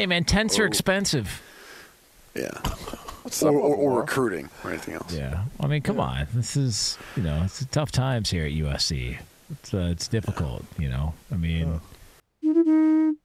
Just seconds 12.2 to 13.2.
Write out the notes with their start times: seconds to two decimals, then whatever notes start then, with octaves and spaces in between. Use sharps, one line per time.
12.43 D#4
12.54 E4
12.64 D#4